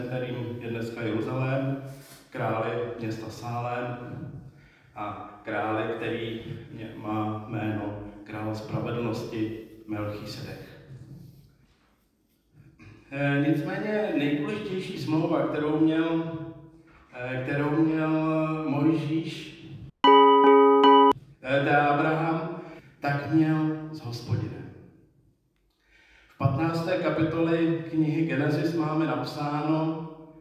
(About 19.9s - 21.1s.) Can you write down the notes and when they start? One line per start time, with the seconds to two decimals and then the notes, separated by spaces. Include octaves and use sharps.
20.04 C#4 G#4 B5
20.44 C#4 G#4
20.84 C#4 G#4 B5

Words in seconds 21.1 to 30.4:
teda Abraham, tak měl s hospodinem. V 15. kapitoly knihy Genesis máme napsáno,